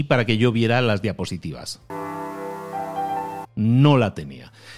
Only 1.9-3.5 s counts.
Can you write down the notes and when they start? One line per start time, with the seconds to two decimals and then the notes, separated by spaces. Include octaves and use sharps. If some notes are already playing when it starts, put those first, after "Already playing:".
Already playing: G2 E3
2.73 G5
2.77 E5
2.96 G5
3.09 G5
3.16 A5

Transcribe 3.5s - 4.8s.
No la tenía.